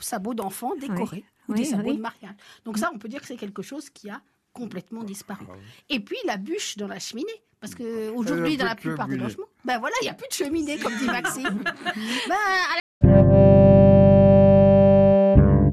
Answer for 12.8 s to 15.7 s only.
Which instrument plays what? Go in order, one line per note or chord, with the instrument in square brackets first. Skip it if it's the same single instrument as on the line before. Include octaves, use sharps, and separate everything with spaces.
[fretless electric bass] G1 C3 F3 [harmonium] G3
[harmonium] G3
[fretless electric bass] C#2 G2 D3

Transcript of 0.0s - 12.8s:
sabots d'enfants décorés ou Oui, des sabots oui. de mariage. Donc ça, on peut dire que c'est quelque chose qui a complètement disparu. Ah Et puis la bûche dans la cheminée. Parce que aujourd'hui, a dans la plupart des logements, ben voilà, il n'y a plus de cheminée, comme dit Maxime. ben, à